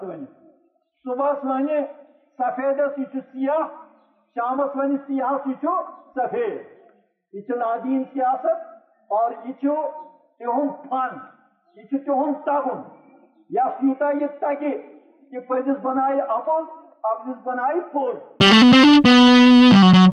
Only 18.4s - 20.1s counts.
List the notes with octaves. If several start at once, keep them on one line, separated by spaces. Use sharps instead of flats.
G3
A3
B3
C4
D4
B3
G3
F#3
F#3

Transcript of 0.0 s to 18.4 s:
ؤنِتھ صبحس ونہِ سفیدس یہ سیاہ شامس ونہِ سیاہس یہ سفید۔ یہ لادین سیاست۔ اور یہ تہد فن یہ تہد تگن یس یوتا یہ تگہ کہ پزس بنائے اپز اپزس بنائے پوز